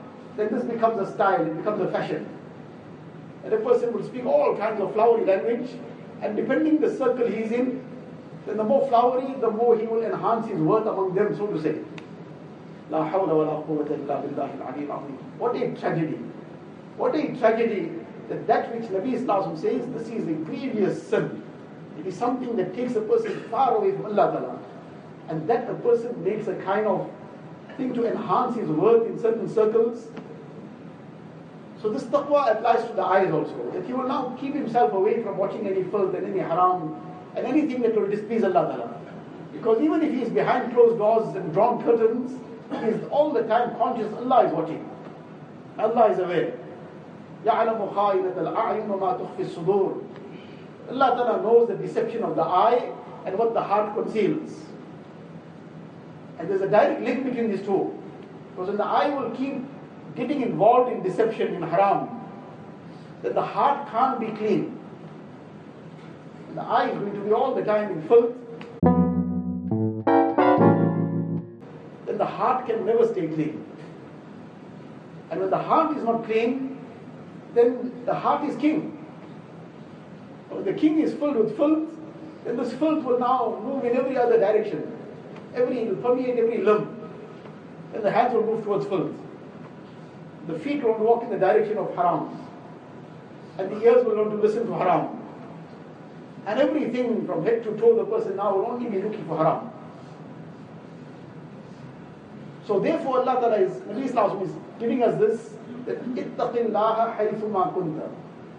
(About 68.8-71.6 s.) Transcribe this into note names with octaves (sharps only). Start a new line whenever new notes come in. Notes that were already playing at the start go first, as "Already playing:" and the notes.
F2 F#3 B3
A2
C#4 E4 A#4 G5
D4 F#4 C5 C#5 F5 B5
A2 E3 G3 A#3 C#4 F4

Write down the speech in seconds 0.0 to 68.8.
then this becomes a style, it becomes a fashion. And a person will speak all kinds of flowery language, and depending the circle he's in, then the more flowery, the more he will enhance his worth among them, so to say. La hawla wa la quwwata illa billahi al What a tragedy. What a tragedy that that which Nabi Islam says, this is a grievous sin. It is something that takes a person far away from Allah Ta'ala. And that a person makes a kind of thing to enhance his worth in certain circles. So this taqwa applies to the eyes also. That he will now keep himself away from watching any filth and any haram and anything that will displease Allah Ta'ala. Because even if he is behind closed doors and drawn curtains, he is all the time conscious Allah is watching. Allah is aware. يعلم خائنة الأعين وما تخفي الصدور Allah Ta'ala knows the deception of the eye and what the heart conceals. And there's a direct link between these two. Because when the eye will keep getting involved in deception, in haram, then the heart can't be clean. And the eye is going to be all the time in filth,